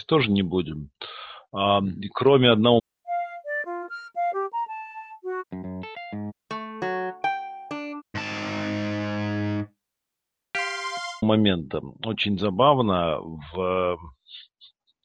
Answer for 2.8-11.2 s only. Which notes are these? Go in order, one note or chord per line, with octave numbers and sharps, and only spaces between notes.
F5
D5
F4
F6
F5
G4
A#5
A5
F#4
F#2
F#2
A4
F5
G#2
A3
F#3
G5
D4
G#2 A5
G4 F5 C6